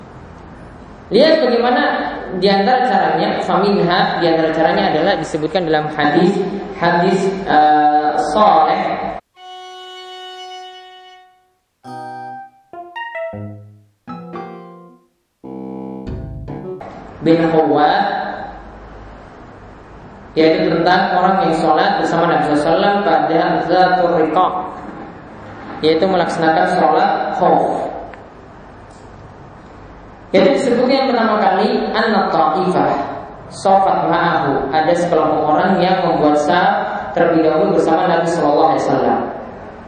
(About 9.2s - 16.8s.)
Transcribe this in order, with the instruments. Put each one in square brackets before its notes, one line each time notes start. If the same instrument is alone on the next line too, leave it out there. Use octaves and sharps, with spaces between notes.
[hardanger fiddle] F#4 F#5
[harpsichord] B2 D#4 [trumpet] G5
[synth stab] F4
A#5
E5
G#2
[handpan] F3 B3 [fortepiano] G#5 E6
[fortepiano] A#3 G4 D6 [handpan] F4
[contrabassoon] C2
[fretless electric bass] G#1 D2 C3
[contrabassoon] C2 [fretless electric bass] D3
[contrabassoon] F#3